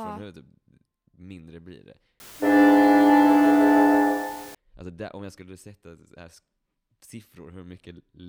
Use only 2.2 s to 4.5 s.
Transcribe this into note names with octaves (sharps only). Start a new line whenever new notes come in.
G#2 E3 D4